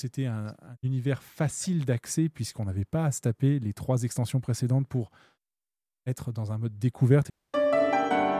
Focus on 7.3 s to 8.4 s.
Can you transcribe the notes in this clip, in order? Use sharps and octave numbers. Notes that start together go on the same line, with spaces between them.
C#4 D5
D3 E5
A#3 G5
G2 F#5